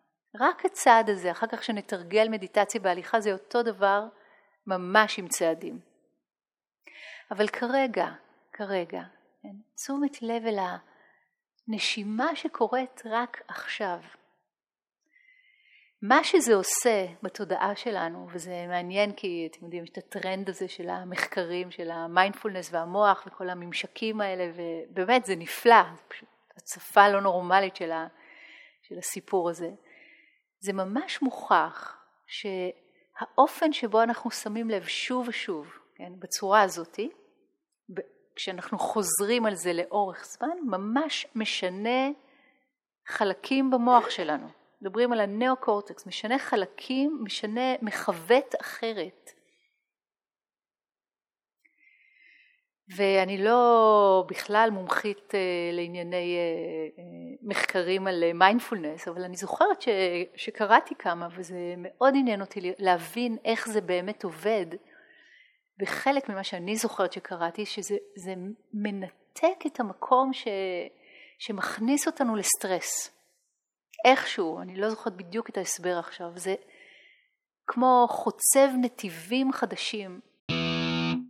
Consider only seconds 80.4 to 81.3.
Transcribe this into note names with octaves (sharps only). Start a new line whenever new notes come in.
E3 B3